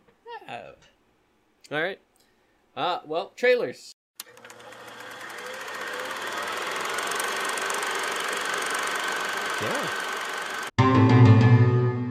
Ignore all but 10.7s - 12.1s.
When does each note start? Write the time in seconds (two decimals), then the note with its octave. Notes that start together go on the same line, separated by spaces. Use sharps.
10.78 C3
10.95 A2
11.09 B2
11.25 A2
11.41 B2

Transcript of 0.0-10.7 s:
Yeah. All right. Uh, well, trailers. Yeah.